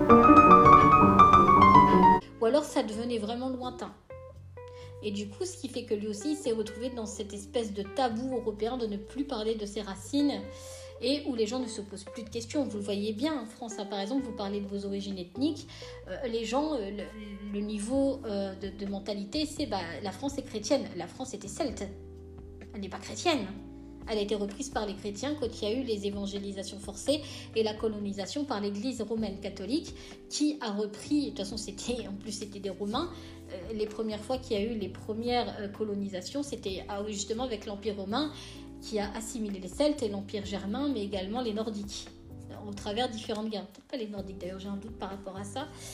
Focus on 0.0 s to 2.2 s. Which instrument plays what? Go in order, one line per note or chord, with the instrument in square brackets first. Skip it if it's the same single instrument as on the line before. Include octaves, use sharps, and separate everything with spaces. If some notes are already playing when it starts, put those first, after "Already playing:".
Already playing: [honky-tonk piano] B2 F#3 D4
[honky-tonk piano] A#3 [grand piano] D6
[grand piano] D#6
[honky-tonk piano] D4
[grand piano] D#6
[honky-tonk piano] F#3 [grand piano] D6
[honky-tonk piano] D3 [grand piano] C#6
[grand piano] D6
[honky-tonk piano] D3 [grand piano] C#6
[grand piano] D#6
[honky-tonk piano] G2
[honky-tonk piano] G2 [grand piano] D6
[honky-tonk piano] F3 [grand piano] D6
[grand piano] C#6
[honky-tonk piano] G2
[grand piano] C6
[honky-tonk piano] D3 [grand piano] B5
[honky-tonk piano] F#3
[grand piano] A#5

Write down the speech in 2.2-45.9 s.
Ou alors ça devenait vraiment lointain. Et du coup, ce qui fait que lui aussi s'est retrouvé dans cette espèce de tabou européen de ne plus parler de ses racines et où les gens ne se posent plus de questions. Vous le voyez bien en France, par exemple, vous parlez de vos origines ethniques, euh, les gens, le, niveau de, mentalité, c'est bah, la France est chrétienne, la France était celte, elle n'est pas chrétienne elle a été reprise par les chrétiens quand il y a eu les évangélisations forcées et la colonisation par l'Église romaine catholique qui a repris, de toute façon c'était en plus c'était des Romains, euh, les premières fois qu'il y a eu les premières euh, colonisations c'était ah justement avec l'Empire romain qui a assimilé les Celtes et l'Empire germain mais également les Nordiques au travers différentes guerres. Peut-être pas les Nordiques d'ailleurs, j'ai un doute par rapport à ça.